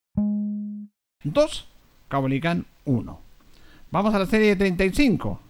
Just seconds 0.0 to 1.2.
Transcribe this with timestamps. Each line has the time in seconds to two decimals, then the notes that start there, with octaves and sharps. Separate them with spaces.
0.17 G#3